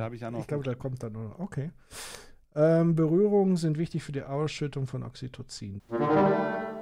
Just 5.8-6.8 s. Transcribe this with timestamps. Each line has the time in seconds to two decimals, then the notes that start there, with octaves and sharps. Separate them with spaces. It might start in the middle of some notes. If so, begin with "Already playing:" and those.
5.91 A#2
5.99 D3
6.07 D#3
6.15 G3
6.23 A3